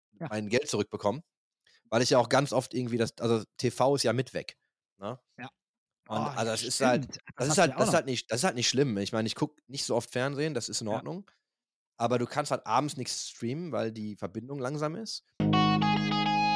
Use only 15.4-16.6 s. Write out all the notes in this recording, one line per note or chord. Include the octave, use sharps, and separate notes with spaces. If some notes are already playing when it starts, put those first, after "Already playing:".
Already playing: G#1 G#2 D#3
F#4
G#4
G#4
G#4
G#4